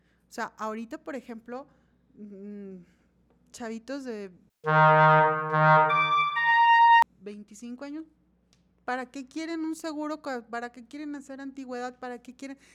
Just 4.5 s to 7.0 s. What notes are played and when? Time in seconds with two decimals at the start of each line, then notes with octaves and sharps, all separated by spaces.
4.65 D#3
5.51 D#3
5.89 D6
6.36 A#5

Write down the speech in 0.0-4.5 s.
O sea, ahorita, por ejemplo, mm, chavitos de